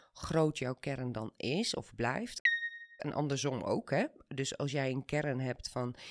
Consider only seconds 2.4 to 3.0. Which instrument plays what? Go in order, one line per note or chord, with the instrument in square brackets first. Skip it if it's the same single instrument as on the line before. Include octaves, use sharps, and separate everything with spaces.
[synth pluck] A#6